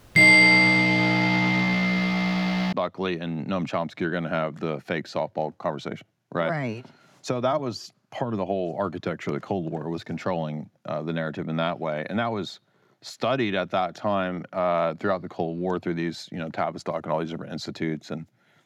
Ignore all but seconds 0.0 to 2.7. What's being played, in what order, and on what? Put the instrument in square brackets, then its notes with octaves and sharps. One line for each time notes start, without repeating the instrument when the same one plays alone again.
[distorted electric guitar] F#3 D#4 [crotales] C7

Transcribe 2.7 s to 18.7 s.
Buckley and Noam Chomsky are going to have the fake softball conversation, right? Right. So that was part of the whole architecture of the Cold War was controlling uh, the narrative in that way, and that was studied at that time uh, throughout the Cold War through these, you know, Tavistock and all these different institutes and